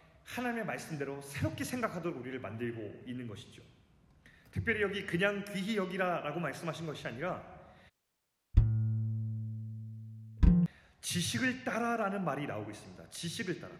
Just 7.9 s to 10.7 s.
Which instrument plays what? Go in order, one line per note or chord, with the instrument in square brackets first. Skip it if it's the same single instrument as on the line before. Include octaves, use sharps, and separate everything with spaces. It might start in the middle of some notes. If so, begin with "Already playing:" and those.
[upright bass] A2
D#3 F3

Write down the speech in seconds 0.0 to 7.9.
하나님의 말씀대로 새롭게 생각하도록 우리를 만들고 있는 것이죠. 특별히 여기 그냥 귀히 여기라라고 말씀하신 것이 아니라